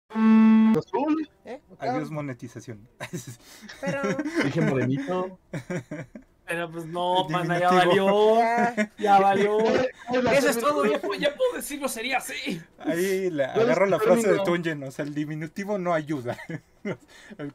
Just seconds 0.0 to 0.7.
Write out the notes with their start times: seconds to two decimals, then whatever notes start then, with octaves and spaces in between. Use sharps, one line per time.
0.13 A3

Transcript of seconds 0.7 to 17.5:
Azul. ¿Eh? Adiós monetización. Pero Dije morenito. Pero pues no, pana, ya valió. ya, valió. Eso es todo, ya, puedo- ya puedo decirlo, sería así. Ahí la- agarro la frase de. Tunjen, o sea, el diminutivo no ayuda. El